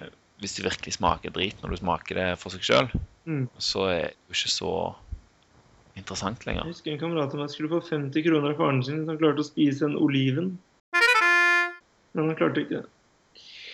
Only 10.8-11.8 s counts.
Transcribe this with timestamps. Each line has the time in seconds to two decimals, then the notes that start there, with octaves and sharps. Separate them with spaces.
10.94 F4
11.01 A#4
11.08 B4
11.15 A4
11.21 F4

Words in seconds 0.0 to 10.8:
hvis du virkelig smaker drit når du smaker det for seg sjøl, Mm. så er det jo ikke så interessant lenger. Jeg husker en kamerat av meg skulle få 50 kroner av faren sin hvis han klarte å spise en oliven.